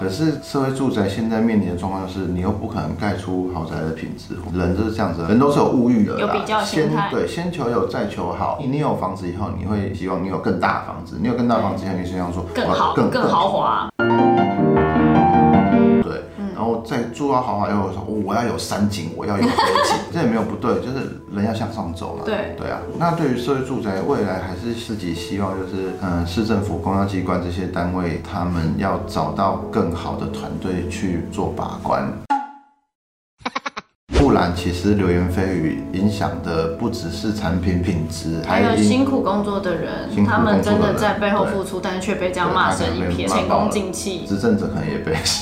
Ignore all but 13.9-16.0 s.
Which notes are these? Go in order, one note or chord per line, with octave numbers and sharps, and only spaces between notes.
A#2 F6
A#5
F3 C4 G5
G2 F5
D#3 G3 A#3
D#2
D#3 A#3
F2 G5
D#3 A#3 G5
G2 F5
G3 A#3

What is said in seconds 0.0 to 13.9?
可是社会住宅现在面临的状况就是，你又不可能盖出豪宅的品质。人就是这样子，人都是有物欲的，有比较先。对，先求有再求好。你有房子以后，你会希望你有更大的房子。你有更大的房子以后，你希望说更好、更更豪华。